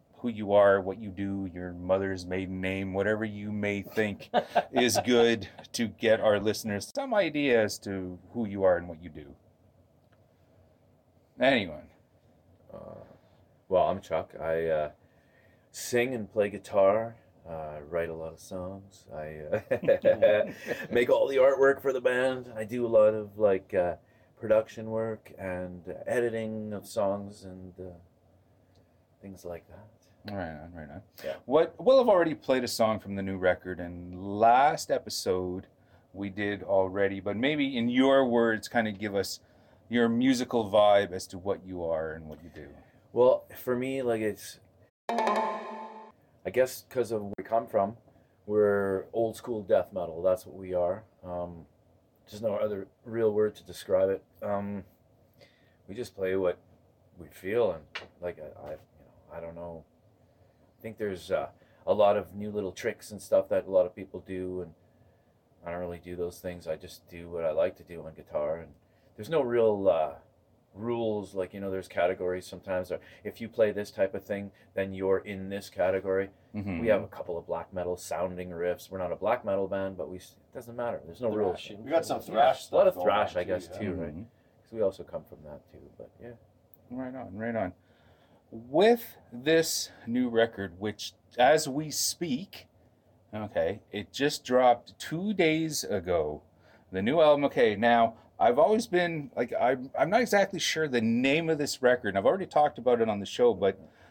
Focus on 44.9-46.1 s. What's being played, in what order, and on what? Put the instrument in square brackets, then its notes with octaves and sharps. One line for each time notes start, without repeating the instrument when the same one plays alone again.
[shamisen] A#3
A3
G#3
A3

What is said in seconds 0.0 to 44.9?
who you are, what you do, your mother's maiden name, whatever you may think is good to get our listeners some idea as to who you are and what you do. Anyone? Well, I'm Chuck. I uh, sing and play guitar. Uh, write a lot of songs. I uh, make all the artwork for the band. I do a lot of like uh, production work and uh, editing of songs and uh, things like that. Right on, right on. Yeah. What we'll have already played a song from the new record, and last episode we did already, but maybe in your words, kind of give us your musical vibe as to what you are and what you do. Well, for me, like it's,